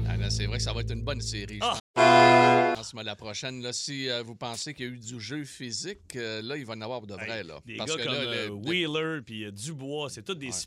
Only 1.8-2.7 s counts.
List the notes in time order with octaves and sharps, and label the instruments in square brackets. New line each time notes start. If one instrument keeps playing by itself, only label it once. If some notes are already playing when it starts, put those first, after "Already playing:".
[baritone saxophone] B2 [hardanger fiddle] F4 [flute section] G#4 E5